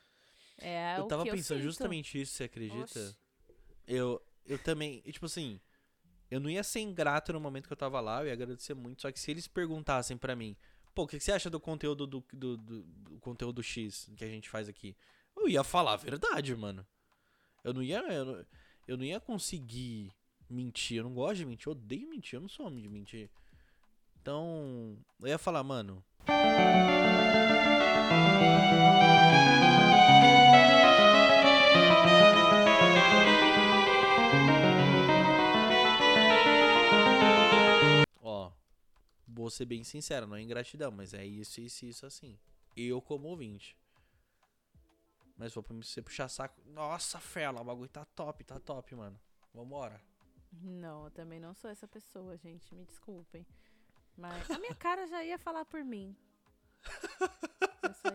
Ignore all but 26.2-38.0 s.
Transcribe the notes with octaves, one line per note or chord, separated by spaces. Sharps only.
D4 G5
A3
F#3 F#5
F#3
D4 F5
A3
A3
A3
D4
D4
F#4 E5
A3
E3 F5
G3
E3 F#5
G3
E3
G3
E3 G5
E3
C#3 G#5
B3
F3 G5
G#3
G#3 F#5
C#3
B3 F#5
B3
C#4 E5
C#4
F4 D#5
G#3
C#4 E5
C#4
C#4 D5
C#4
F3 D#5
E4
F3 D#5
G#3
E4 D#5
G#3
E4 C#5
F3
G4 C5
G#3
D#4 B4
G4
G#3
G4
G4 C5
G4
A#3
C#3
D#4 A#4
F#3
C#3 B4
F#3
D#4 C5
D#4
F#4 B4
A3
F#4 B4
A4
D4 B4
A3
A4 A#4
D4
G#4
F4
G#3
C4
G#3 A4
F4
G#3 A#4
G#4
D3